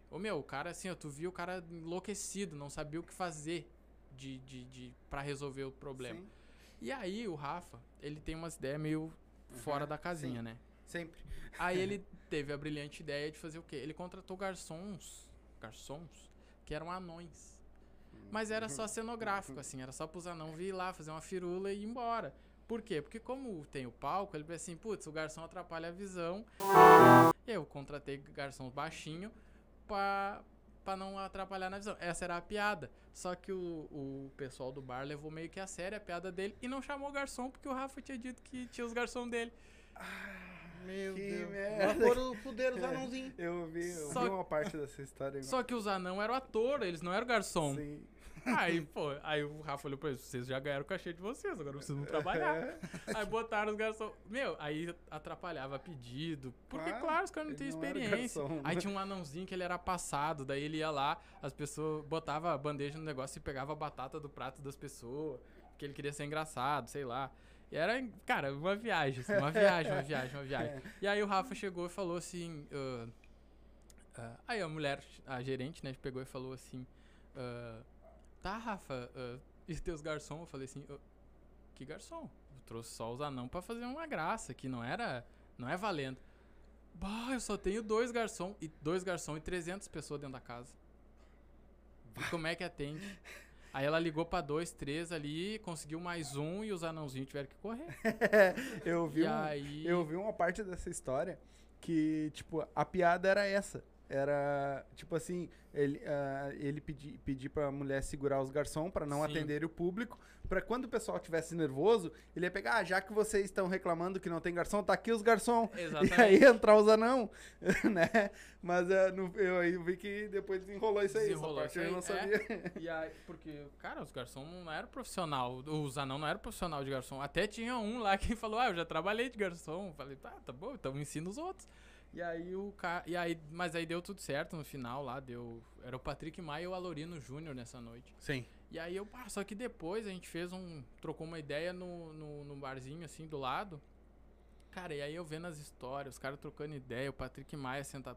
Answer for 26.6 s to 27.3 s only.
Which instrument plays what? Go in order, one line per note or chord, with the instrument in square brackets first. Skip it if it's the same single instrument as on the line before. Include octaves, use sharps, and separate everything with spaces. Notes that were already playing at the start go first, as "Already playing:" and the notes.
Already playing: [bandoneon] G3
G4
E3 F#4 A4
B2 E4 G4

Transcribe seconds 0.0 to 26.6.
Ô meu, o cara assim, ó, tu viu o cara enlouquecido, não sabia o que fazer de, de, de, pra resolver o problema. Sim. E aí o Rafa, ele tem umas ideias meio fora Uhum, da casinha, sim. né? Sempre. Aí ele teve a brilhante ideia de fazer o quê? Ele contratou garçons, garçons, que eram anões. Mas era só cenográfico, assim, era só pros anão vir lá, fazer uma firula e ir embora. Por quê? Porque como tem o palco, ele pensa assim, putz, o garçom atrapalha a visão,